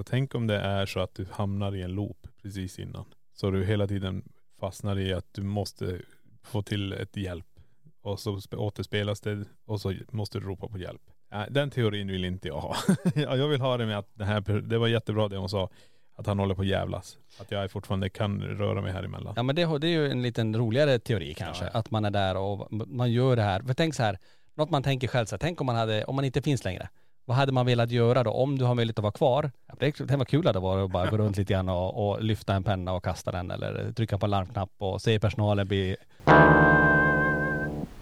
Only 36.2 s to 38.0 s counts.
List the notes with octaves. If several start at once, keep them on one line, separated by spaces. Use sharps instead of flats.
D2 D#3 E3 C5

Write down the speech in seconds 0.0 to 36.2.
Tänk om det är så att du hamnar i en loop precis innan. Så du hela tiden fastnar i att du måste få till ett hjälp. Och så sp- återspelas det och så måste du ropa på hjälp. Den teorin vill inte jag ha. Ja, jag vill ha det med att det här, det var jättebra det hon sa. Att han håller på att jävlas. Att jag fortfarande kan röra mig här emellan. Ja men det, det är ju en liten roligare teori kanske. Ja. Att man är där och man gör det här. För tänk så här, något man tänker själv så här, tänk om man hade, om man inte finns längre. Vad hade man velat göra då? Om du har möjlighet att vara kvar. Det det var kul att det var att bara gå runt lite grann och, och lyfta en penna och kasta den eller trycka på larmknapp och se personalen bli,